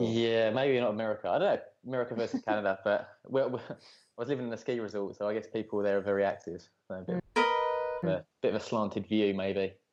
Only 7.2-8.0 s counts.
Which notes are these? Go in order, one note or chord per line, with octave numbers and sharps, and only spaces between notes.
A#4 B4 D#5 B5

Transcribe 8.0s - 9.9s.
of a bit of a slanted view, maybe.